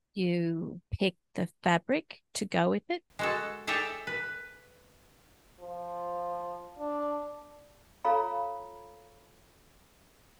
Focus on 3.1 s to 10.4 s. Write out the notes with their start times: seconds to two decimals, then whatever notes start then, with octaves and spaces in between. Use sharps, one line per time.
3.19 G#3 F#4 A4
3.67 G#4 A4 C#5 D5 E5 G5
4.07 B4
5.60 F3
6.78 D4
8.04 F4 A4 C#5 F5 A#5 B5